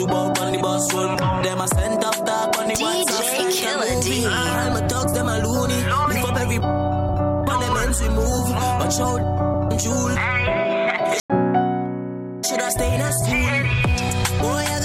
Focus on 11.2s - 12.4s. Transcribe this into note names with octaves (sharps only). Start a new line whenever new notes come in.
B2 F#3 C#4 G#5
F#5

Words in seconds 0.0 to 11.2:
about on the bus road. Them a sent up top on the DJ Killer D. All my dogs, them a loony. Lift up every on them ends we move. Watch out, jewel. You